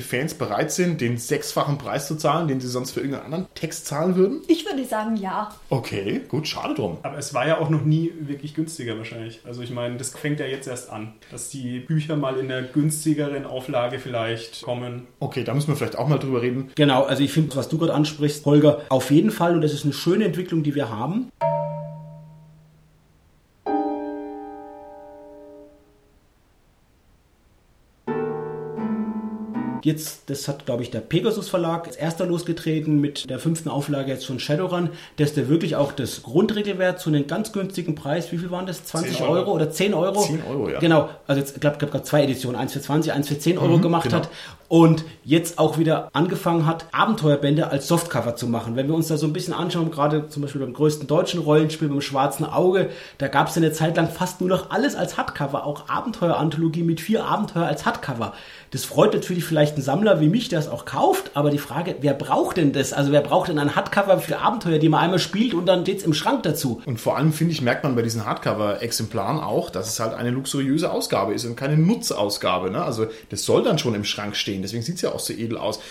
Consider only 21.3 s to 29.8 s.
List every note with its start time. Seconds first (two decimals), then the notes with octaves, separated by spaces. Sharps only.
21.41 D#3 D5 E5 A#5
23.66 D4 D#4 G#4 G5
28.07 A#2 D#3 B3 F#4 G4 A4
28.76 G#2 A3 C4 E4 B4
29.54 C3 B3 D#4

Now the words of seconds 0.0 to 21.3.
Fans bereit sind, den sechsfachen Preis zu zahlen, den sie sonst für irgendeinen anderen Text zahlen würden? Ich würde sagen, ja. Okay, gut, schade drum. Aber es war ja auch noch nie wirklich günstiger wahrscheinlich. Also ich meine, das fängt ja jetzt erst an, dass die Bücher mal in einer günstigeren Auflage vielleicht kommen. Okay, da müssen wir vielleicht auch mal drüber reden. Genau, also ich finde, was du gerade ansprichst, Holger, auf jeden Fall, und das ist eine schöne Entwicklung, die wir haben.